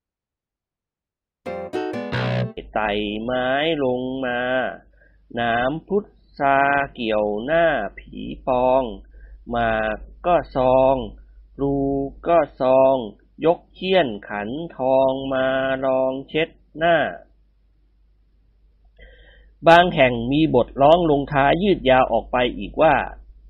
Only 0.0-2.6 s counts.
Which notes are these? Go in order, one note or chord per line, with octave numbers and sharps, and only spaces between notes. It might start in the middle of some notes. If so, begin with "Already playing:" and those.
F2 G3 C5
D#4 F#4 A4
G#3 B3 D5
B1 A3 G4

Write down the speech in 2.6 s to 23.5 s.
ไต่ไม้ลงมาน้ำพุทธาเกี่ยวหน้าผีปองมาก็ซองรูก็ซองยกเขี้ยนขันทองมาลองเช็ดหน้าบางแห่งมีบทร้องลงท้ายยืดยาวออกไปอีกว่า